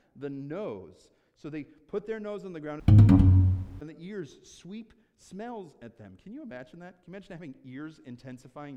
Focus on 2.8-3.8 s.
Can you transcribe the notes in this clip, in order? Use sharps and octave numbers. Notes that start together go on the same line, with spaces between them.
G#2
A#3
F#2
F#2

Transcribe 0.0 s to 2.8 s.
the nose. So they put their nose on the ground